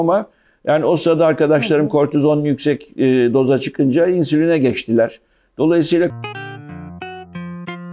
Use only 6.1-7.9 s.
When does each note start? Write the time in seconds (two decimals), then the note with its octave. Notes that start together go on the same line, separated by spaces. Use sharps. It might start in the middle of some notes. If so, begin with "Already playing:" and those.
Already playing: A#2
6.24 G#4
6.35 D3 G4
6.69 F2
7.01 F2 F#4
7.35 F3
7.67 F3 F4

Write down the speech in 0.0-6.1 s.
ama yani o sırada arkadaşlarım kortizon yüksek e, doza çıkınca insüline geçtiler. Dolayısıyla